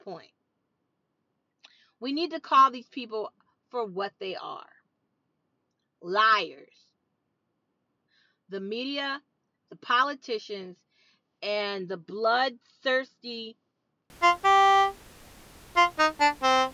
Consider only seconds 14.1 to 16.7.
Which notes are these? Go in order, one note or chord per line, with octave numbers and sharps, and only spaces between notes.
F4
G4
F4
D#4
D4
C4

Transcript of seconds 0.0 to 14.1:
point. We need to call these people for what they are liars. The media, the politicians, and the bloodthirsty